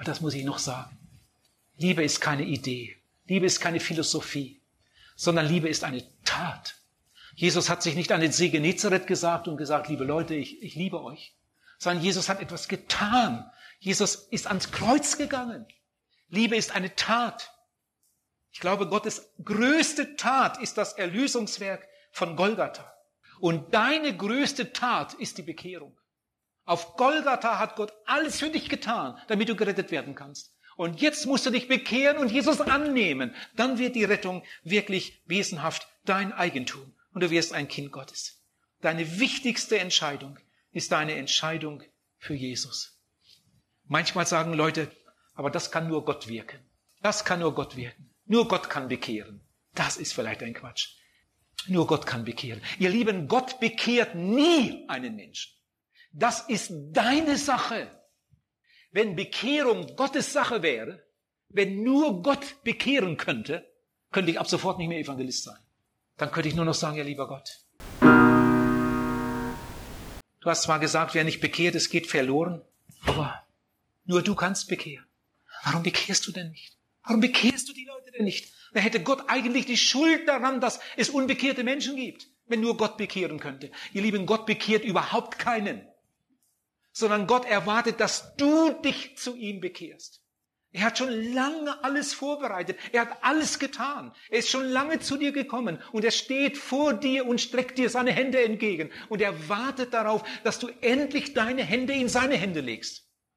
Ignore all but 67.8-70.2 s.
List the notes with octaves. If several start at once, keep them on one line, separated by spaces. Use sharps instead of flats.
B2 D#3 F6